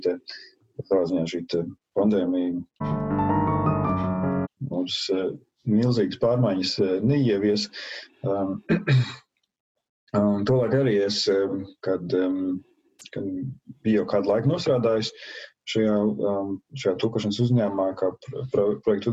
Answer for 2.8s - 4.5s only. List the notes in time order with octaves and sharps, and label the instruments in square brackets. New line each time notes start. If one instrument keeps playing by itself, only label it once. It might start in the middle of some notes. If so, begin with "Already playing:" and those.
Already playing: [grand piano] G1 A3 B5
G1
G2
A5
D#3 A#5
G1 C#6
G1 D#6
F#2 D6
F#2
C#3